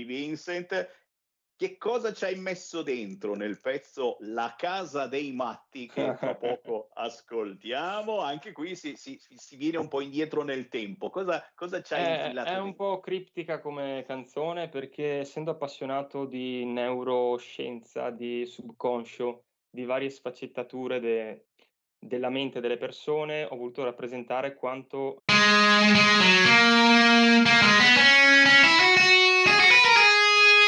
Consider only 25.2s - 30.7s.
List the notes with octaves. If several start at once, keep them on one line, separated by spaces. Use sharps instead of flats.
G#3
G#3
F#3
A#3
A#3
G#3
B3
C#4
C#4
E4
F#4
F#4
G#4
F#4
B4
A#4
G#4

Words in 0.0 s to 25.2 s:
Vincent, che cosa ci hai messo dentro nel pezzo La casa dei matti che tra poco ascoltiamo? Anche qui si, si, si, viene un po' indietro nel tempo. Cosa, cosa ci hai è, infilato? È un po' criptica come canzone perché essendo appassionato di neuroscienza, di subconscio, di varie sfaccettature de, della mente delle persone, ho voluto rappresentare quanto